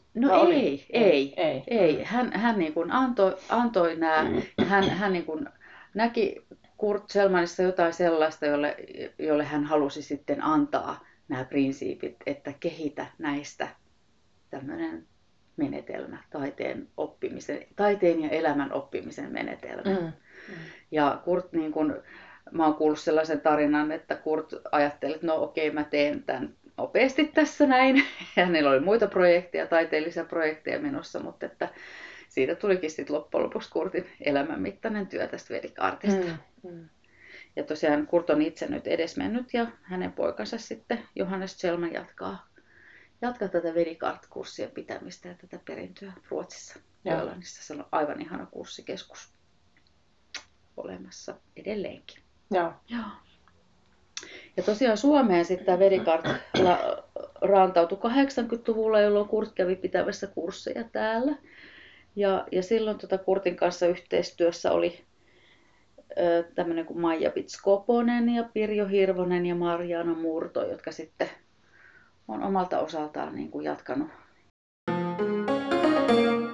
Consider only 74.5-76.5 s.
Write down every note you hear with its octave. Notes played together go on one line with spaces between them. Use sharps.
F3
G#3
C#4
F4
D#4
C#4
A#3